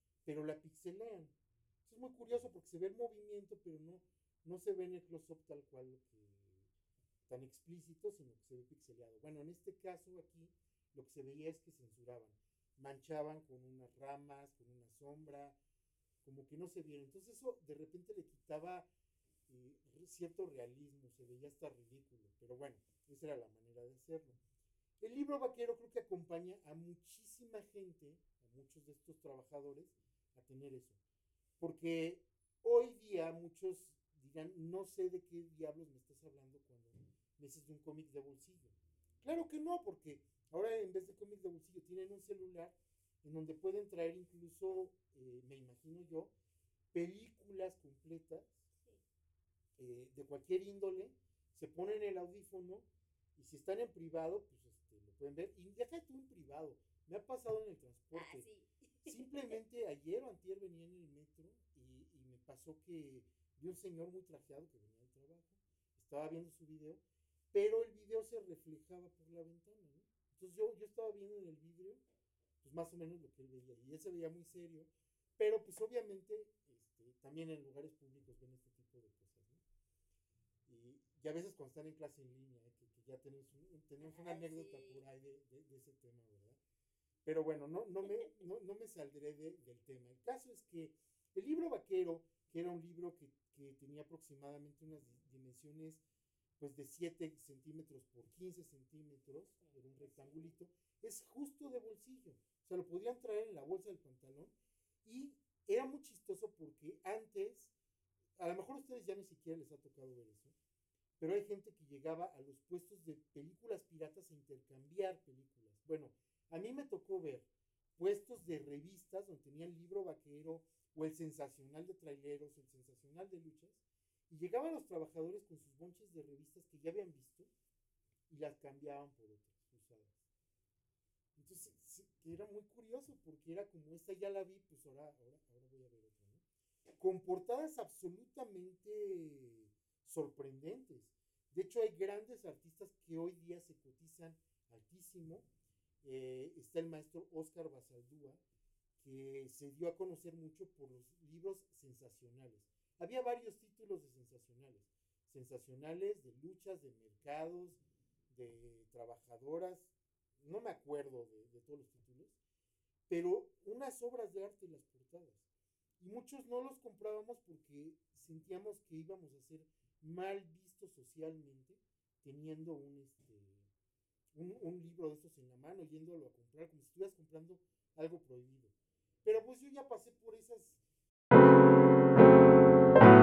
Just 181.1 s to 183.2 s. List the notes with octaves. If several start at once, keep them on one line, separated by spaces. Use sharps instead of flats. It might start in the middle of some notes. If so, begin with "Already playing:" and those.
C#3 F#3 A3 C4 B4
C#3 F#3 A3 C4
C5
A2 F#3 B3 B4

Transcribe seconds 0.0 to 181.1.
pero la pixelean. Eso es muy curioso porque se ve el movimiento, pero no, no se ve en el close-up tal cual lo que, tan explícito, sino que se ve pixeleado. Bueno, en este caso aquí lo que se veía es que censuraban, manchaban con unas ramas, con una sombra, como que no se viera. Entonces eso de repente le quitaba eh, cierto realismo, se veía hasta ridículo, pero bueno, esa era la manera de hacerlo. El libro vaquero creo que acompaña a muchísima gente, a muchos de estos trabajadores, a tener eso. Porque hoy día muchos dirán, no sé de qué diablos me estás hablando cuando me dices de un cómic de bolsillo. Claro que no, porque ahora en vez de cómic de bolsillo tienen un celular en donde pueden traer incluso, eh, me imagino yo, películas completas eh, de cualquier índole, se ponen el audífono y si están en privado, pues este, lo pueden ver. Y deja tú en privado, me ha pasado en el transporte. Ah, sí. Simplemente ayer o antier venía en el metro y, y me pasó que vi un señor muy trajeado que venía del trabajo, estaba viendo su video, pero el video se reflejaba por la ventana, ¿no? Entonces yo, yo estaba viendo en el vidrio, pues más o menos lo que él veía, y él se veía muy serio, pero pues obviamente este, también en lugares públicos ven este tipo de cosas, ¿no? Y, y a veces cuando están en clase en línea, ¿eh? que, que, ya tenemos, un, tenemos una anécdota sí. por ahí de, de, de, ese tema, ¿verdad? Pero bueno, no, no, me, no, no me saldré de, del tema. El caso es que el libro vaquero, que era un libro que, que tenía aproximadamente unas dimensiones pues de 7 centímetros por 15 centímetros, era un rectangulito, es justo de bolsillo. O sea, lo podían traer en la bolsa del pantalón y era muy chistoso porque antes, a lo mejor a ustedes ya ni siquiera les ha tocado ver eso, pero hay gente que llegaba a los puestos de películas piratas a intercambiar películas. Bueno, a mí me tocó ver puestos de revistas donde tenían libro vaquero o el sensacional de traileros, el sensacional de luchas, y llegaban los trabajadores con sus bonches de revistas que ya habían visto y las cambiaban por otras usadas. Entonces, que era muy curioso porque era como esta ya la vi, pues ahora, ahora, ahora voy a ver otra, ¿no? Con portadas absolutamente sorprendentes. De hecho, hay grandes artistas que hoy día se cotizan altísimo. Eh, está el maestro Oscar Basaldúa, que se dio a conocer mucho por los libros sensacionales. Había varios títulos de sensacionales. Sensacionales de luchas, de mercados, de trabajadoras. No me acuerdo de, de todos los títulos. Pero unas obras de arte las portadas. Y muchos no los comprábamos porque sentíamos que íbamos a ser mal vistos socialmente teniendo un, este, un, un, libro de estos en la mano, yéndolo a comprar, como si estuvieras comprando algo prohibido. Pero pues yo ya pasé por esas,